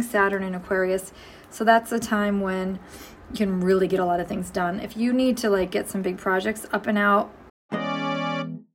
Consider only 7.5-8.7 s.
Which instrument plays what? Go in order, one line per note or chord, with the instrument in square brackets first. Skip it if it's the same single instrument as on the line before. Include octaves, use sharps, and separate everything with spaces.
[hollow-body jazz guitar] E2 G#3 D#5 [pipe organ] C#4 D5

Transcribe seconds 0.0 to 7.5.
Saturn in Aquarius. So that's the time when you can really get a lot of things done. If you need to like get some big projects up and out,